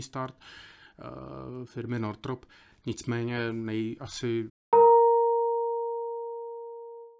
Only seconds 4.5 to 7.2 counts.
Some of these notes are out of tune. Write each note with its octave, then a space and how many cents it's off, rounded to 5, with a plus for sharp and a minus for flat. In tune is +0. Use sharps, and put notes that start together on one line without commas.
A#4 +0 A#5 +0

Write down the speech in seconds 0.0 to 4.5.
start eh, firmy Northrop. Nicméně nej, asi